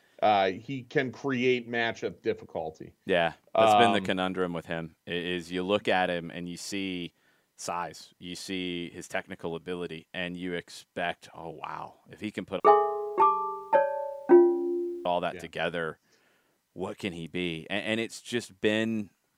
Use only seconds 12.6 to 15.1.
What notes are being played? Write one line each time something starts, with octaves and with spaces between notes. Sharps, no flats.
G#4 A4 E5 G#5 C6
G4 A5 D6
C#5 D5 A5
C#4 F4